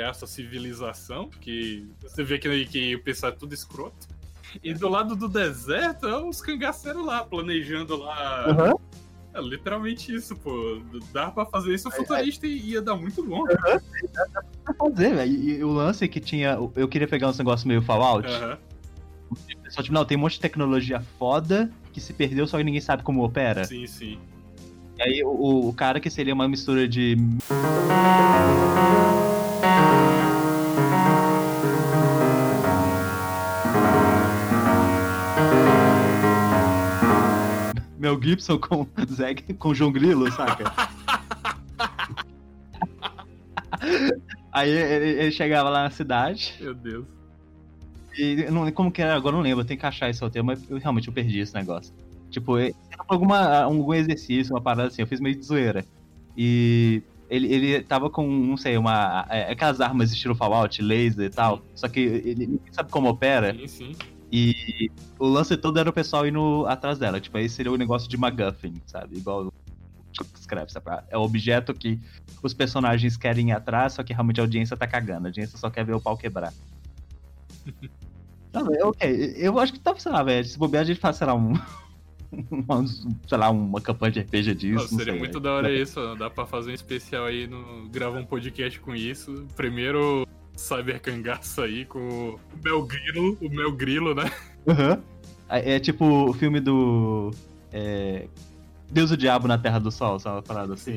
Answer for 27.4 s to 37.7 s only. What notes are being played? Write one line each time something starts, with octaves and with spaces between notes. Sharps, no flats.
C#3
D#3
F3
F#3
F#3
F3
F#2
C#3
F3
F#3
G#3
F#3
D#3
C#3
D#3
C#3
F#3
D#3
C#3
D#3
C#3
D#3
C#3
C3
G#2
F#2
A#2
G#2
F#2
G#2
A#2
F#2
D#3
C3
G#2
G#2
F#2
A#2
G#2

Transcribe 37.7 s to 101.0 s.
Mel Gibson com Zeg, com João Grilo, saca? aí ele, ele chegava lá na cidade Meu Deus. e não, como que era, agora não lembro, eu tenho que achar esse roteiro, mas eu realmente eu perdi esse negócio. Tipo, era alguma, algum exercício, uma parada assim, eu fiz meio de zoeira. E ele, ele tava com, não sei, uma. é, aquelas armas estilo Fallout, laser e tal. Só que ele ninguém sabe como opera. Sim, sim. E o lance todo era o pessoal indo atrás dela. Tipo, aí seria o negócio de MacGuffin, sabe? Igual escreve, sabe? É o objeto que os personagens querem ir atrás, só que realmente a audiência tá cagando. A audiência só quer ver o pau quebrar. Tá, ok. Eu acho que tá, sei lá, velho. Se bobear, a gente faz, sei lá, um. uma- sei lá, uma campanha de RPG disso. Não seria sei, muito velho. da hora isso, ó. dá pra fazer um especial aí, no... gravar um podcast com isso. Primeiro Cyber Cangaço aí com o Mel Grilo, o Mel Grilo, né? Aham. É, é tipo o filme do. É, Deus o Diabo na Terra do Sol, sabe uma parada assim?